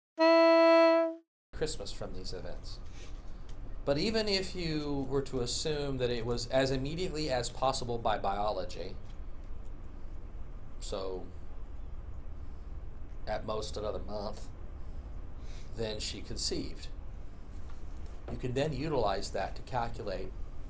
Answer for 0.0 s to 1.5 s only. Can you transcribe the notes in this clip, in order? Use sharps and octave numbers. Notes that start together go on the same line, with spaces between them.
E4